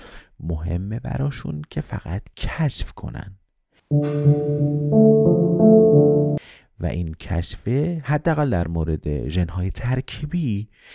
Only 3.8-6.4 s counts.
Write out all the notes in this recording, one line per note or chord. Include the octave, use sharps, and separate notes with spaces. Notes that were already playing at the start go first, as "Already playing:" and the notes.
D3
D3
D3
A3
F3
A3
D3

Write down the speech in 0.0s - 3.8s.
مهمه براشون که فقط کشف کنن.